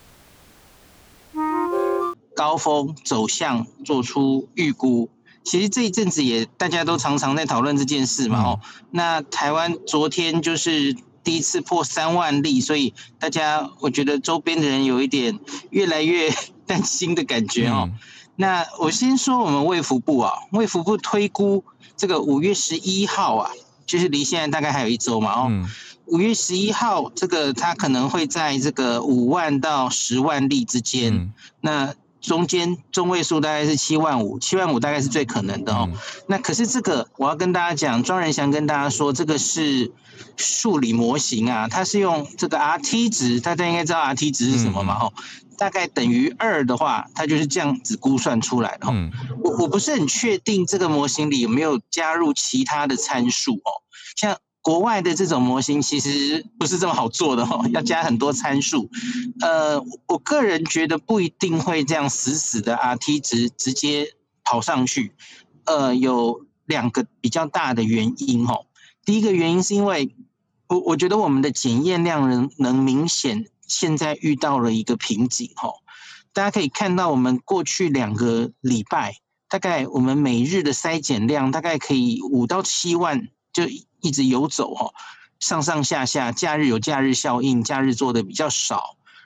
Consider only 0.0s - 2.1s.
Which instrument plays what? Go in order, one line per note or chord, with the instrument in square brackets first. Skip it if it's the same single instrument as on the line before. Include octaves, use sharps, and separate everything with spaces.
[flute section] D#4
[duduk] F4
[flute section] G4 C5 C#5
D6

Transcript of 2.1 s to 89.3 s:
高峰走向做出预估，其实这一阵子也大家都常常在讨论这件事嘛。哦，那台湾昨天就是第一次破三万例，所以大家我觉得周边的人有一点越来越担心的感觉哦。那我先说我们卫福部啊，卫福部推估这个五月十一号啊，就是离现在大概还有一周嘛。哦，五月十一号这个它可能会在这个五万到十万例之间。那中间中位数大概是七万五，七万五大概是最可能的哦。那可是这个我要跟大家讲，庄仁祥跟大家说，这个是 数理模型啊，它是用这个 R T 值，大家应该知道 R T 值是什么嘛？哦，大概等于二的话，它就是这样子估算出来的。嗯，我我不是很确定这个模型里有没有加入其他的参数哦，像。国外的这种模型其实不是这么好做的哦，要加很多参数。呃，我个人觉得不一定会这样死死的 R T 值直接 跑上去。呃，有两个比较大的原因哦。第一个原因是因为我我觉得我们的检验量能能明显现在遇到了一个瓶颈哈。大家可以看到，我们过去两个礼拜，大概我们每日的筛检量大概可以五到七万就。一直游走哈，上上下下，假日有假日效应，假日做的比较少。